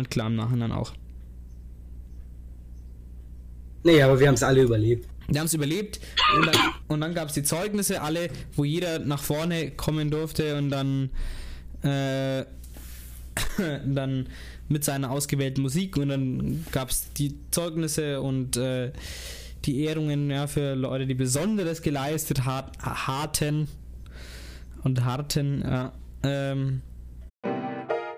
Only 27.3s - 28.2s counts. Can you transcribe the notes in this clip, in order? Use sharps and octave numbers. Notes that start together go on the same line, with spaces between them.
A2 C3 D#3 G3 A#3 B3
F4 G#4 A#4 D#5 F5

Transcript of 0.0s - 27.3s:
nicht klar im Nachhinein auch Nee, aber wir haben es alle überlebt. die haben es überlebt und dann, und dann gab es die Zeugnisse alle wo jeder nach vorne kommen durfte und dann äh, dann mit seiner ausgewählten Musik und dann gab es die Zeugnisse und äh, die Ehrungen ja, für Leute, die Besonderes geleistet hat, harten und harten, ja, ähm,